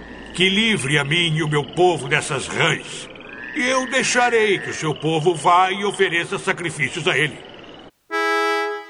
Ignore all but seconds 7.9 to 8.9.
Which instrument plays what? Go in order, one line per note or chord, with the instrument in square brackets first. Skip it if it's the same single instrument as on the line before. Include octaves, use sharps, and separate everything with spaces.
[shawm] E4 [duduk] G#4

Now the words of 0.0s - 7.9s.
que livre a mim e o meu povo dessas rãs. E eu deixarei que o seu povo vá e ofereça sacrifícios a ele.